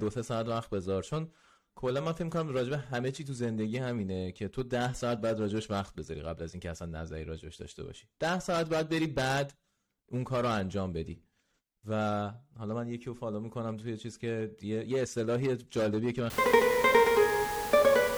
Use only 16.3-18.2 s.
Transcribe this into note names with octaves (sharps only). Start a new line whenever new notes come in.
C5
B4
A#4
B4
C5
A#4
A#4
G#4
D5
C#5
B4